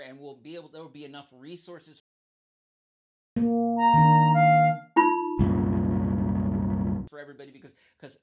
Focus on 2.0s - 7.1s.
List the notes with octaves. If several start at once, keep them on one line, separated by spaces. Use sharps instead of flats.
A#3
A#5
D#3 D4
F5
D#4 F4 B5
C2 F#2 A#2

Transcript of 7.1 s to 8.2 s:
for everybody because, because